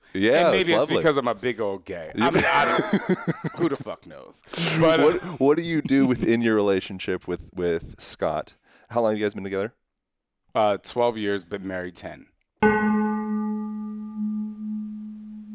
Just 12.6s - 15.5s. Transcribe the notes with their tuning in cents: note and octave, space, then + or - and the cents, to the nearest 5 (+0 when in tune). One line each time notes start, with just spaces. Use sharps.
G#3 +45